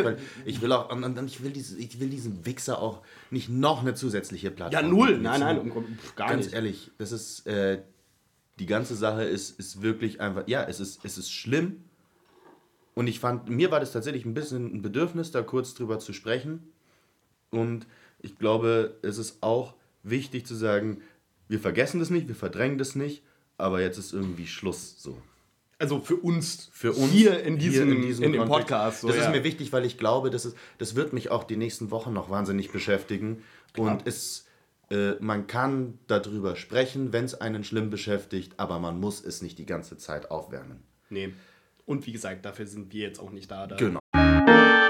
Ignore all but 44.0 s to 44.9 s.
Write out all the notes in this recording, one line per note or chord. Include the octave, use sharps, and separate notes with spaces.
D#2 C#4 D#5 G#5
A#3 A4 D5 G5 A5